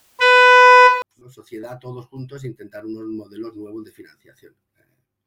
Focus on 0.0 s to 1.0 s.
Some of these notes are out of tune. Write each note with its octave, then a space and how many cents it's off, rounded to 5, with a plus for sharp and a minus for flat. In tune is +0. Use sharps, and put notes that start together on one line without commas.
B4 +15